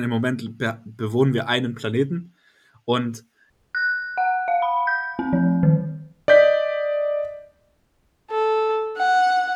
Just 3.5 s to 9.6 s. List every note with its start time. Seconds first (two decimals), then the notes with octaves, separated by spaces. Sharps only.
3.75 F#6
4.18 F#5
4.48 F5
4.62 B5
4.87 G6
5.19 C4
5.33 F3
5.63 D#3
6.28 D5 D#5 G6 B6
8.31 A4
8.98 F#5